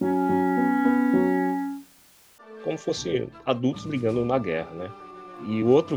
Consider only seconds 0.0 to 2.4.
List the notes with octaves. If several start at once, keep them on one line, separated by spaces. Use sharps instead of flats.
F#3 C#4
F#3
B3
B3
F#3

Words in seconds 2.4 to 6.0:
como fosse adultos brigando numa guerra, né? E o outro